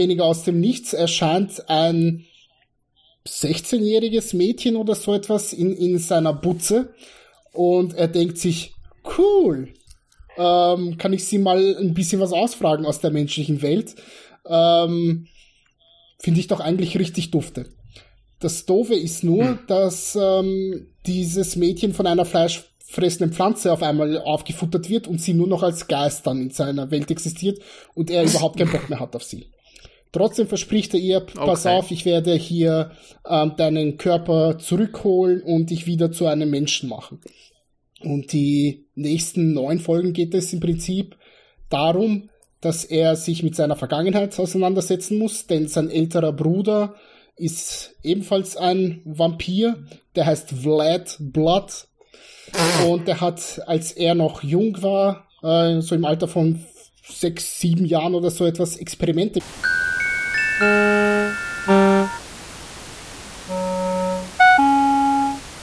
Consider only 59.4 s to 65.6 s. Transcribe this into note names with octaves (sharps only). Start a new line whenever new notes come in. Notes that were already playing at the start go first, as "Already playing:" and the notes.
F#6 G6
C#7
A6 E7
G#3 F6 E7
G3 A#5
F#3
F#5
C#4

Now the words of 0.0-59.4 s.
weniger aus dem Nichts, erscheint ein 16-jähriges Mädchen oder so etwas in, in seiner Butze. Und er denkt sich, cool, ähm, kann ich sie mal ein bisschen was ausfragen aus der menschlichen Welt. Ähm, Finde ich doch eigentlich richtig dufte. Das Doofe ist nur, hm. dass ähm, dieses Mädchen von einer fleischfressenden Pflanze auf einmal aufgefuttert wird und sie nur noch als Geist dann in seiner Welt existiert und er überhaupt keinen Bock mehr hat auf sie. Trotzdem verspricht er ihr, pass okay. auf, ich werde hier ähm, deinen Körper zurückholen und dich wieder zu einem Menschen machen. Und die nächsten neun Folgen geht es im Prinzip darum, dass er sich mit seiner Vergangenheit auseinandersetzen muss, denn sein älterer Bruder ist ebenfalls ein Vampir, der heißt Vlad Blood. Und der hat, als er noch jung war, äh, so im Alter von sechs, sieben Jahren oder so etwas Experimente